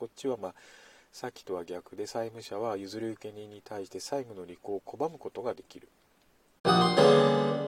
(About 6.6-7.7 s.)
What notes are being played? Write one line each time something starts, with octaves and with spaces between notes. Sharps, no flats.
A#1 G3 F#5 D#6
C6
D3 G3 G#3 A#3 B3 C#4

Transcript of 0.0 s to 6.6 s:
こっちはまあさっきとは逆で債務者は譲り受け人に対して債務の履行を拒むことができる。